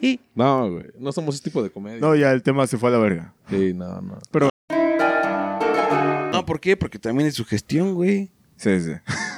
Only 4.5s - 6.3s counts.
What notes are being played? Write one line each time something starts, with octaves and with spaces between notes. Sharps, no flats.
D#4 E4
A#4 D5 D#5 G5 G#5
G2 D4
A2 A#3 D#4 F#4 A4
A4 A#4 C#5 F5 G#5
D3 D#4 F4 F#4 G#4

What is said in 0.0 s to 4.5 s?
No, güey. No somos ese tipo de comedia. No, ya el tema se fue a la verga. Sí, no, no. Pero.